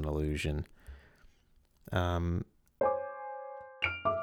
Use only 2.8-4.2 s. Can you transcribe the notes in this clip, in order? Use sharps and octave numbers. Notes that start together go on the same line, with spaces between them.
C5 C#5 G#5 D6
F6 D7 F7
E5 D6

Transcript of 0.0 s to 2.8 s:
illusion. Um,